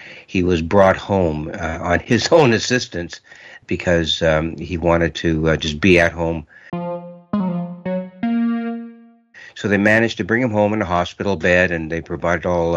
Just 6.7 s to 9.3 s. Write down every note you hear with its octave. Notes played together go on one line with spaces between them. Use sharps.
F3
G#3
F#3
F3
F#3
A#3